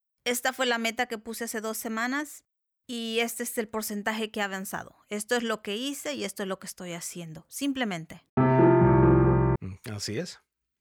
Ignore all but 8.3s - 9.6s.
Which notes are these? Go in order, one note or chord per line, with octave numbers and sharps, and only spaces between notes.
C3
F3
C2
F3
F3